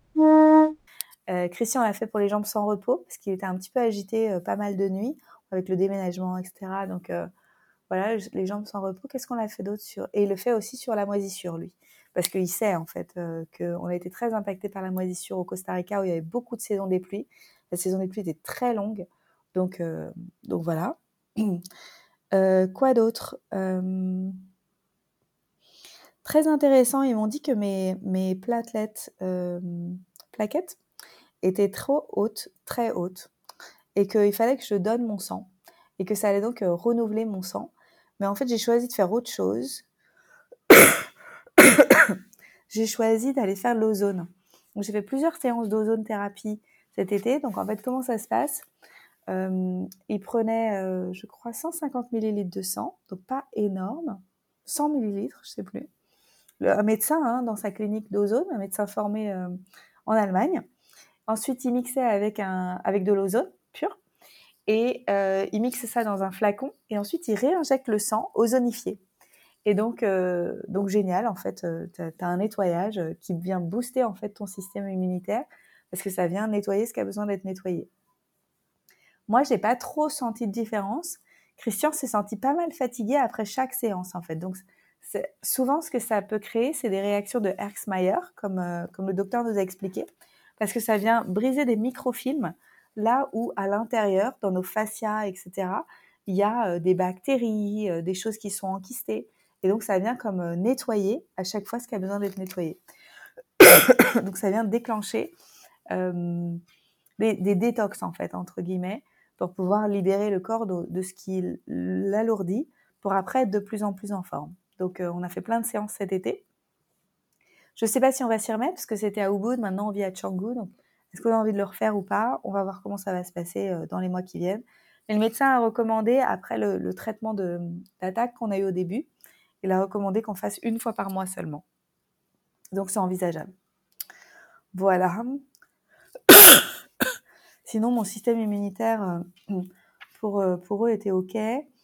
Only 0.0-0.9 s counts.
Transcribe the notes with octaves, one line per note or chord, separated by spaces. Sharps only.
D#4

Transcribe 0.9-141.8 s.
Euh, Christian l'a fait pour les jambes sans repos parce qu'il était un petit peu agité euh, pas mal de nuits avec le déménagement, etc. Donc euh, voilà, les jambes sans repos. Qu'est-ce qu'on a fait d'autre sur Et il le fait aussi sur la moisissure, lui, parce qu'il sait en fait qu'on a été très impacté par la moisissure au Costa Rica où il y avait beaucoup de saisons des pluies. La saison des pluies était très longue. Donc, euh, donc voilà. Euh, quoi d'autre? Euh, Très intéressant, ils m'ont dit que mes, mes platelets, plaquettes étaient trop hautes, très hautes, et qu'il fallait que je donne mon sang, et que ça allait donc renouveler mon sang. Mais en fait, j'ai choisi de faire autre chose. j'ai choisi d'aller faire l'ozone. J'ai fait plusieurs séances d'ozone thérapie cet été. Donc en fait, comment ça se passe? Euh, Il prenait, euh, je crois, 150 millilitres de sang, donc pas énorme, 100 millilitres, je sais plus. Un médecin hein, dans sa clinique d'ozone, un médecin formé euh, en Allemagne. Ensuite, il mixait avec, un, avec de l'ozone pur et euh, il mixe ça dans un flacon et ensuite il réinjecte le sang ozonifié. Et donc, euh, donc génial, en fait, tu as, un nettoyage qui vient booster en fait ton système immunitaire parce que ça vient nettoyer ce qui a besoin d'être nettoyé. Moi, j'ai pas trop senti de différence. Christian s'est senti pas mal fatigué après chaque séance, en fait. Donc, souvent, ce que ça peut créer, c'est des réactions de Herxmeyer, comme, euh, comme le docteur nous a expliqué, parce que ça vient briser des microfilms là où, à l'intérieur, dans nos fascias, etc., il y a euh, des bactéries, euh, des choses qui sont enquistées. Et donc, ça vient comme nettoyer à chaque fois ce qui a besoin d'être nettoyé. donc, ça vient déclencher des, détox en fait entre guillemets pour pouvoir libérer le corps de, ce qui l'alourdit pour après être de plus en plus en forme. Donc euh, on a fait plein de séances cet été. Je sais pas si on va s'y remettre parce que c'était à Ubud, maintenant on vit à Canggu. Donc est-ce qu'on a envie de le refaire ou pas? On va voir comment ça va se passer euh, dans les mois qui viennent. Mais le médecin a recommandé, après le, traitement d'attaque qu'on a eu au début, il a recommandé qu'on fasse une fois par mois seulement. Donc c'est envisageable. Voilà. Sinon, mon système immunitaire, euh, pour eux, était OK.